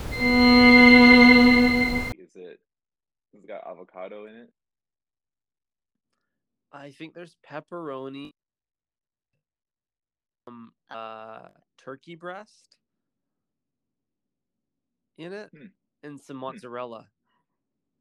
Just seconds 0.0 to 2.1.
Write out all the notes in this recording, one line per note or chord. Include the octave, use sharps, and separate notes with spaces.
B3 C7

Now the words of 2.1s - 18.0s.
Is it? Has got avocado in it? I think there's pepperoni, um, uh, turkey breast in it, Hmm. and some mozzarella.